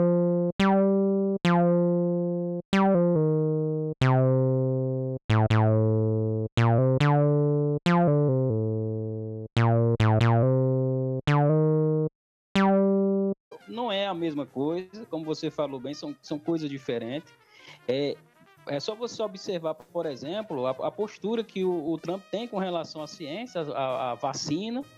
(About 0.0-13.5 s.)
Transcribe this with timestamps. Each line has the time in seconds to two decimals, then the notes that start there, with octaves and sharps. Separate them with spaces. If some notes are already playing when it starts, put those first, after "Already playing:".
Already playing: F3
0.60 G3
1.45 F3
2.73 G3
2.94 F3
3.16 D#3
4.01 C3
5.30 A2
5.50 A2
6.57 A#2
6.78 C3
7.00 D3
7.86 F3
8.07 D3
8.28 C3
8.50 A2
9.57 A#2
10.00 A2
10.21 A#2
10.43 C3
11.27 D3
11.49 D#3
12.55 G3